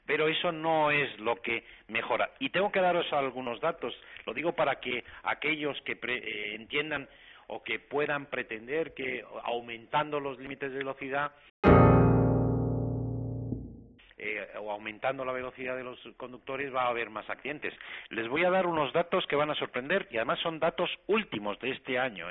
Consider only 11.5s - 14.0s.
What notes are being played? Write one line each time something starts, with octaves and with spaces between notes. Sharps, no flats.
A#1 F2 D#3 G3 G#4